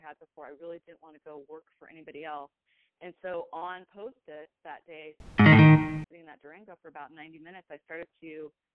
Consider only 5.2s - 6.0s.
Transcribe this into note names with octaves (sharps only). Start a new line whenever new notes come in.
G#2
D#3
A2
D#3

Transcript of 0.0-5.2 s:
I had before. I really didn't want to go work for anybody else. And so on post-it that day,